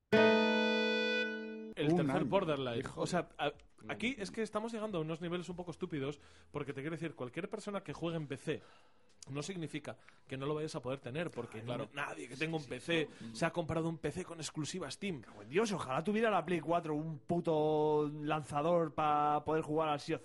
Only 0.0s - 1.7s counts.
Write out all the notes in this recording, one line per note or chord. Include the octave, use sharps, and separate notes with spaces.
A3 D#4 B4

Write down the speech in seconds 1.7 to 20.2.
El Un tercer año. Borderline. Hijo O sea, a- aquí es que estamos llegando a unos niveles un poco estúpidos porque te quiero decir, cualquier persona que juegue en PC no significa que no lo vayas a poder tener porque no- nadie que tenga un PC se ha comprado un PC con exclusiva Steam. Dios, ojalá tuviera la Play 4 un puto lanzador para poder jugar al Sea of